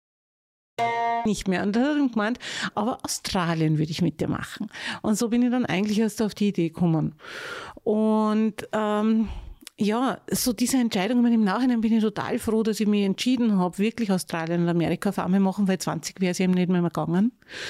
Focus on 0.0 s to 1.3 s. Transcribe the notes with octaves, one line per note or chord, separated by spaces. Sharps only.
A#3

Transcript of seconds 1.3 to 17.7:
nicht mehr. Und da hat er gemeint, aber Australien würde ich mit dir machen. Und so bin ich dann eigentlich erst auf die Idee gekommen. Und ähm, ja, so diese Entscheidung, ich meine, im Nachhinein bin ich total froh, dass ich mich entschieden habe, wirklich Australien und Amerika einmal machen, weil 20 wäre es eben nicht mehr gegangen.